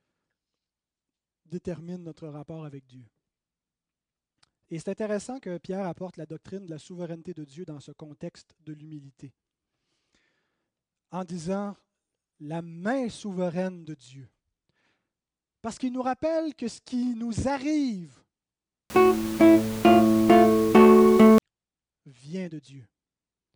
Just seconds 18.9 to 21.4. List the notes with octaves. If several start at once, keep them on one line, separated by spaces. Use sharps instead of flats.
A2 F#4
A2 E4
A2 F4
A3 F4
A3 F#4
A3